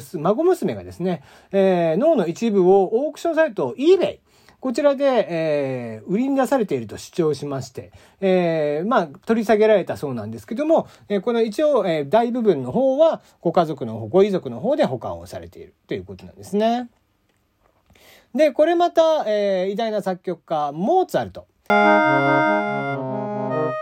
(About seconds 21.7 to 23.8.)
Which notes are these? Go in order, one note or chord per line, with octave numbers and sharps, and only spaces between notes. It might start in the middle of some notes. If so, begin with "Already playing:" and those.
Already playing: G#3 F5
D#4
C#3
D#4
G#3
C#3
C3
G#3
C3
D#3 D#5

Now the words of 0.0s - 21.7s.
孫娘がですね、えー、脳の一部をオークションサイト eBay、こちらで、えー、売りに出されていると主張しまして、えー、まあ、取り下げられたそうなんですけども、えー、この一応、えー、大部分の方は、ご家族の方、ご遺族の方で保管をされているということなんですね。で、これまた、えー、偉大な作曲家、モーツァルト。